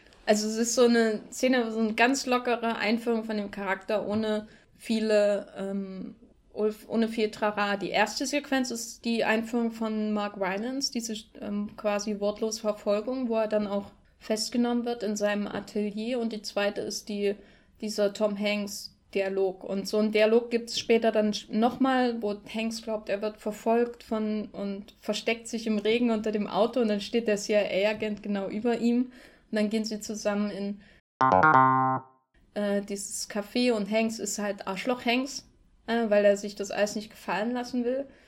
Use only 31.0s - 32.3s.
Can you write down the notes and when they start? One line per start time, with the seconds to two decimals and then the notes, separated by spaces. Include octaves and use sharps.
31.21 C3
31.32 F#2
31.43 D#3
31.54 C3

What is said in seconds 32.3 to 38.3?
äh, dieses Café und Hanks ist halt Arschloch Hanks, äh, weil er sich das alles nicht gefallen lassen will.